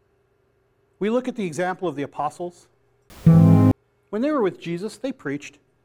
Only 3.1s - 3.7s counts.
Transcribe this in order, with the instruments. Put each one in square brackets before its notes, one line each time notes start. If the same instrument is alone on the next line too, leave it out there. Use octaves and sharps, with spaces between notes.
[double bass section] G#2 G#3 C4 [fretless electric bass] E3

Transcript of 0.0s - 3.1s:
We look at the example of the apostles.